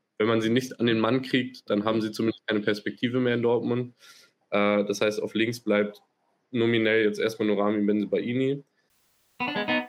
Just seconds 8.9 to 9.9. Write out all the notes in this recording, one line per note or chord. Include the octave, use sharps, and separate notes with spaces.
B3
D4
G#3 B3
B3 D#4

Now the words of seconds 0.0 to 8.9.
wenn man sie nicht an den Mann kriegt, dann haben sie zumindest keine Perspektive mehr in Dortmund. Äh, das heißt, auf links bleibt nominell jetzt erstmal nur Rami Benzebaini.